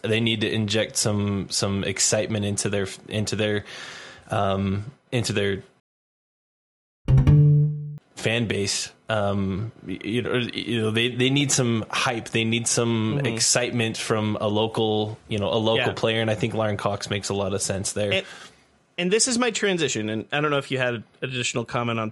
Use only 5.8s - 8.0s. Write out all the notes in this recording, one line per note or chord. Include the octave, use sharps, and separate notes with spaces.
C3
B3
D3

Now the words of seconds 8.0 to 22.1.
fan base. Um, you know, you know they, they need some hype. They need some excitement from a local you know a local Yeah. player, and I think Lauren Cox makes a lot of sense there. And, and this is my transition, and I don't know if you had additional comment on